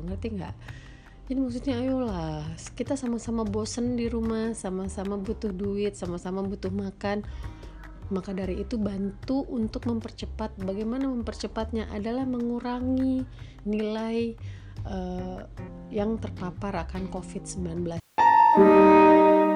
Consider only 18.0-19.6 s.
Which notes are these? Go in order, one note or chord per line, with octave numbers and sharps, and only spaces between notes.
A5 A#5
G3 D#4